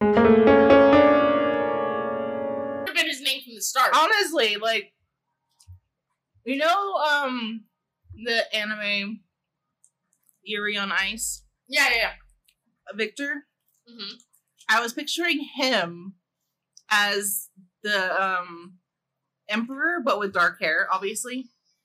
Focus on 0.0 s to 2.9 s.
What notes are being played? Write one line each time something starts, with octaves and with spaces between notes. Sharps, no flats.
G#3
A#3
A3
C#4
C#4
D4